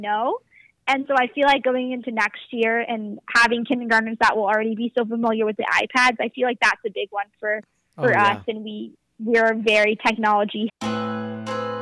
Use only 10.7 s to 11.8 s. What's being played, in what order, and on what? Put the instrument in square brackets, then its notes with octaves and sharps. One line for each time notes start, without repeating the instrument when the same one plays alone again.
[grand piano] A2 [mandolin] C4 G#4 B4
[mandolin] C4 G#4 B4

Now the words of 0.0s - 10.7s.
know. And so I feel like going into next year and having kindergartners that will already be so familiar with the iPads, I feel like that's a big one for, for Oh, yeah. us. And we, we're a very technology